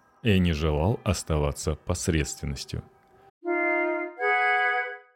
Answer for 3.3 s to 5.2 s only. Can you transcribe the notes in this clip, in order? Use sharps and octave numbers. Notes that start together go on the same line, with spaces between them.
D#4 F4
G#4 B4 F#5 G#6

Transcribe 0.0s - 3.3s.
и я не желал оставаться посредственностью.